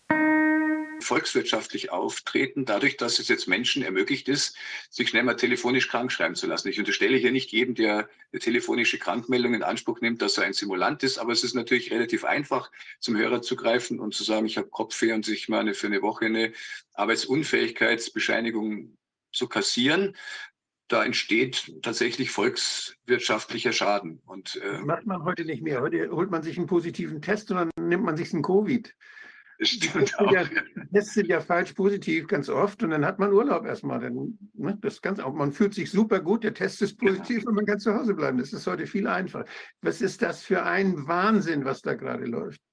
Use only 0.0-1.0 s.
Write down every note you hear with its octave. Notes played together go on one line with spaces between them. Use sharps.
D#4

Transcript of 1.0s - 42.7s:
volkswirtschaftlich auftreten, dadurch, dass es jetzt Menschen ermöglicht ist, sich schnell mal telefonisch krank schreiben zu lassen. Ich unterstelle hier nicht jedem, der eine telefonische Krankmeldung in Anspruch nimmt, dass er ein Simulant ist, aber es ist natürlich relativ einfach, zum Hörer zu greifen und zu sagen, ich habe Kopfweh und sich mal eine, für eine Woche eine Arbeitsunfähigkeitsbescheinigung zu kassieren da entsteht tatsächlich volkswirtschaftlicher Schaden. Und, äh, das macht man heute nicht mehr. Heute holt man sich einen positiven Test und dann nimmt man sich einen Covid. Stimmt auch. Ja, Tests sind ja falsch positiv ganz oft und dann hat man Urlaub erstmal. Dann, ne, das ganz, man fühlt sich super gut, der Test ist positiv ja. und man kann zu Hause bleiben. Das ist heute viel einfacher. Was ist das für ein Wahnsinn, was da gerade läuft?